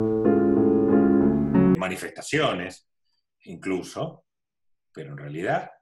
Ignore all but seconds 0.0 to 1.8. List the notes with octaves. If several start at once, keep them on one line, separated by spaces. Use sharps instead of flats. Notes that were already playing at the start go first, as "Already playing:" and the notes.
Already playing: A2
G#3 C#4 F4
A2
G#3 C#4 F4
D2
C#3 F#3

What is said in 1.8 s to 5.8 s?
manifestaciones, incluso, pero en realidad